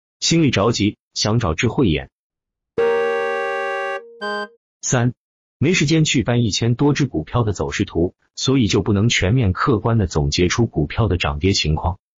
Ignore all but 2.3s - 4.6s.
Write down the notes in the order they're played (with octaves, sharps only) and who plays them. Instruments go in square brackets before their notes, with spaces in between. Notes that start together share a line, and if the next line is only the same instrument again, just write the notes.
[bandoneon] G4 C#5 [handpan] A#4
[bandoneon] G#3 G6